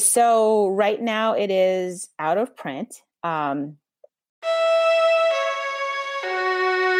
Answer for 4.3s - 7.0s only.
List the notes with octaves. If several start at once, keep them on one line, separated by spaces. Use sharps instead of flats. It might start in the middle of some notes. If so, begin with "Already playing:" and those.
E5
C#5
F#4